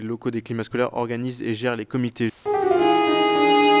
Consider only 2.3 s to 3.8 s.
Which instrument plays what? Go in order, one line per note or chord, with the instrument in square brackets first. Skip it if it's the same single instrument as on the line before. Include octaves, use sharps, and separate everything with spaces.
[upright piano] G#4
G4
F#4
F4
[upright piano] E4 [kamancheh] G#4
[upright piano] D#4
D4
D#4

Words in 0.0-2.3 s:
locaux des climats scolaires organisent et gèrent les comités